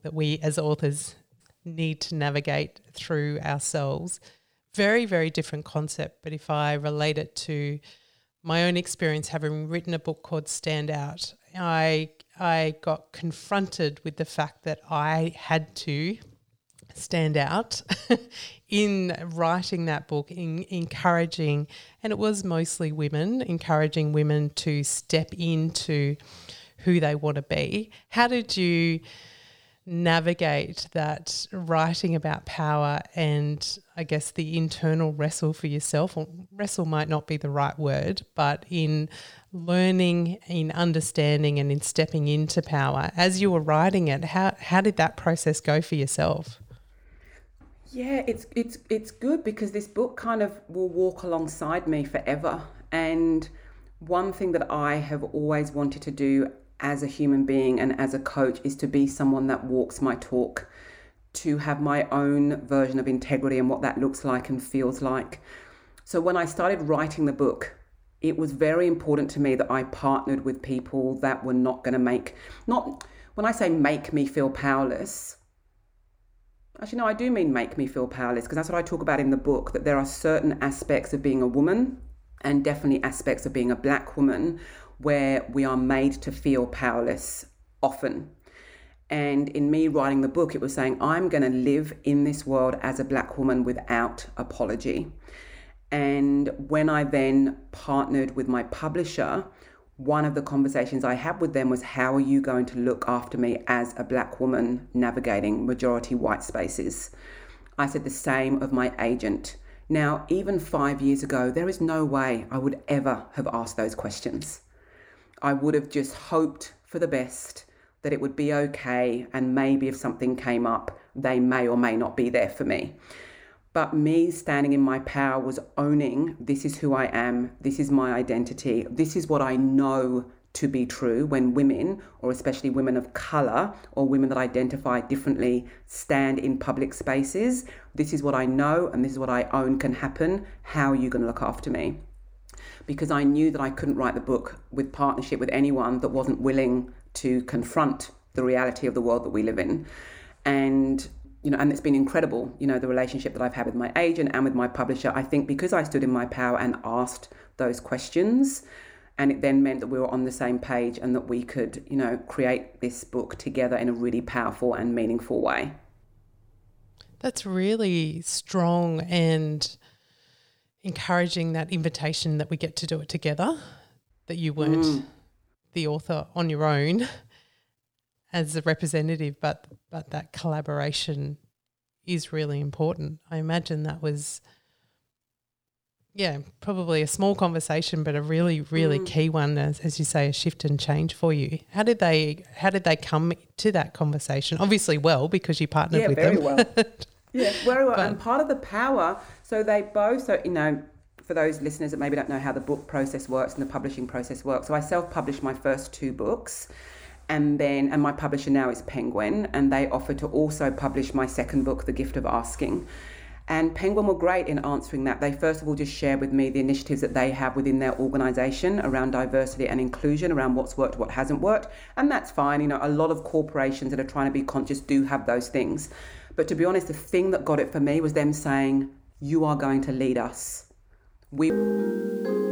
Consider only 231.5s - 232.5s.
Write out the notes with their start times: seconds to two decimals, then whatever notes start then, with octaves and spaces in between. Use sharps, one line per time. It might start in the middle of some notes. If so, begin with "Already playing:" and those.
Already playing: G#3 C4 D#4 G4 A#4
231.78 G3 A#3 F4
232.25 G3 C4 D#4 G#4 C5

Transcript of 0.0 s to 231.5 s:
that we as authors need to navigate through ourselves. Very, very different concept. But if I relate it to my own experience, having written a book called Stand Out, I, I got confronted with the fact that I had to stand out in writing that book, in encouraging, and it was mostly women, encouraging women to step into who they want to be. How did you navigate that writing about power and I guess the internal wrestle for yourself? Or wrestle might not be the right word, but in learning, in understanding, and in stepping into power as you were writing it, how, how did that process go for yourself? Yeah, it's it's it's good because this book kind of will walk alongside me forever. And one thing that I have always wanted to do as a human being and as a coach is to be someone that walks my talk, to have my own version of integrity and what that looks like and feels like. So when I started writing the book, it was very important to me that I partnered with people that were not going to make not when I say make me feel powerless, Actually, no, I do mean make me feel powerless because that's what I talk about in the book that there are certain aspects of being a woman and definitely aspects of being a black woman where we are made to feel powerless often. And in me writing the book, it was saying, I'm going to live in this world as a black woman without apology. And when I then partnered with my publisher, one of the conversations I had with them was how are you going to look after me as a black woman navigating majority white spaces? I said the same of my agent. Now, even five years ago, there is no way I would ever have asked those questions. I would have just hoped for the best, that it would be okay, and maybe if something came up, they may or may not be there for me. But me standing in my power was owning this is who I am, this is my identity, this is what I know to be true when women, or especially women of colour or women that identify differently, stand in public spaces. This is what I know and this is what I own can happen. How are you going to look after me? Because I knew that I couldn't write the book with partnership with anyone that wasn't willing to confront the reality of the world that we live in. And you know, and it's been incredible, you know, the relationship that I've had with my agent and with my publisher. I think because I stood in my power and asked those questions, and it then meant that we were on the same page and that we could, you know, create this book together in a really powerful and meaningful way. That's really strong and encouraging that invitation that we get to do it together, that you weren't mm. the author on your own as a representative, but but that collaboration is really important. I imagine that was yeah, probably a small conversation, but a really, really mm. key one, as, as you say, a shift and change for you. How did they how did they come to that conversation? Obviously well, because you partnered with them. yeah, with very them. well. yeah, very well. But, and part of the power, so they both so you know, for those listeners that maybe don't know how the book process works and the publishing process works. So I self-published my first two books and then and my publisher now is Penguin, and they offered to also publish my second book, The Gift of Asking. And Penguin were great in answering that. They first of all just shared with me the initiatives that they have within their organisation around diversity and inclusion, around what's worked, what hasn't worked, and that's fine. You know, a lot of corporations that are trying to be conscious do have those things. But to be honest, the thing that got it for me was them saying, "You are going to lead us." We